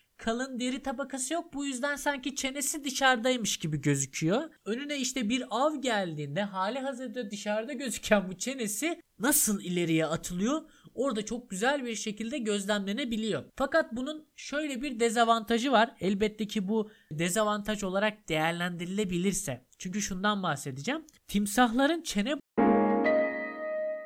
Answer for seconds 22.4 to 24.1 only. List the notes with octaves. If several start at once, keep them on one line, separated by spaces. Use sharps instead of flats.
G#3 A#3 C#4 D#4 F4
D#5 B6